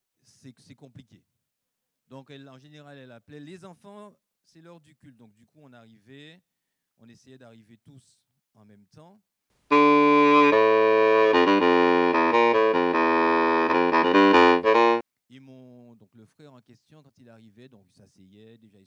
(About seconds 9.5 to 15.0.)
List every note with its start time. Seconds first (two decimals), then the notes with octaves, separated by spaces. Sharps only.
9.72 D3
10.52 A2
11.33 F2
11.46 G2
11.60 F2
12.13 E2
12.32 A#2
12.53 A2
12.73 F2
12.93 E2
13.69 E2
13.73 F2
13.92 E2
14.03 F2
14.13 G2
14.33 F2
14.65 A2
14.74 A#2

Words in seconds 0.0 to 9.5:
c'est compliqué. Donc, en général, elle appelait les enfants, c'est l'heure du culte. Donc, du coup, on arrivait, on essayait d'arriver tous en même temps.